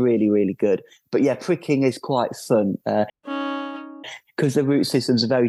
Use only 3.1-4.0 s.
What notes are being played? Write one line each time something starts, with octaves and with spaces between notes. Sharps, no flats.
C#4 D#4